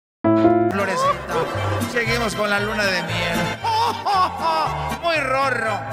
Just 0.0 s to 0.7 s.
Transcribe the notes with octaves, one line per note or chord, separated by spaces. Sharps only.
A2 E4
F4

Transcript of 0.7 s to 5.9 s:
Florecita. Seguimos con la luna de miel. Muy rorro,